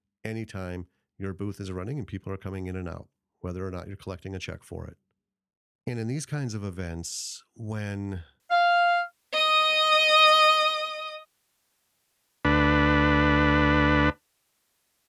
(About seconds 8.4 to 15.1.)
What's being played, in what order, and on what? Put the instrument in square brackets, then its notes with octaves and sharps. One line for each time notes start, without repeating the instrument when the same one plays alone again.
[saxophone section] F5
[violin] D#5 D#6
[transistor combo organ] D2 D4 B4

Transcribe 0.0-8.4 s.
anytime your booth is running and people are coming in and out, whether or not you're collecting a check for it. And in these kinds of events, when